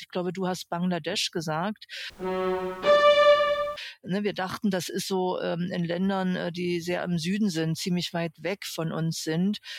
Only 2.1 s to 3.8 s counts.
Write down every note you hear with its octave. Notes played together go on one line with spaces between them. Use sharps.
F#3
D5